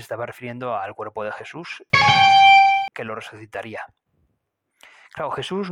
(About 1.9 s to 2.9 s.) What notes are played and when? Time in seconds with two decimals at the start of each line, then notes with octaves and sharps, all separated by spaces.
1.94 C#5
2.02 G#5
2.09 G5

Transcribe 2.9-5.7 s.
que lo resucitaría. Claro, Jesús